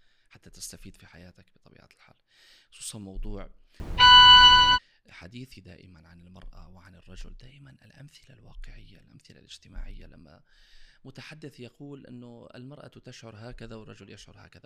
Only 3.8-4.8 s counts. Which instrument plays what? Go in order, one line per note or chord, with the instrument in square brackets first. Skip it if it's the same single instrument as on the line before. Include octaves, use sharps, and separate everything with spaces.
[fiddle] B5 F#6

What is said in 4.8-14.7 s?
حديثي دائما عن المرأة وعن الرجل دائما الأمثلة الواقعية الأمثلة الاجتماعية لما متحدث يقول أنه المرأة تشعر هكذا والرجل يشعر هكذا.